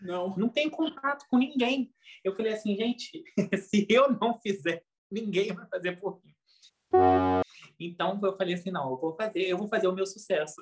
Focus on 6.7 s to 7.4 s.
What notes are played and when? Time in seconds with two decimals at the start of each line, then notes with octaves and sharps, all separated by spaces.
6.93 F#2 F#4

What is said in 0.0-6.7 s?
Não. Não tenho contato com ninguém. Eu falei assim, gente, se eu não fizer, ninguém vai fazer por mim.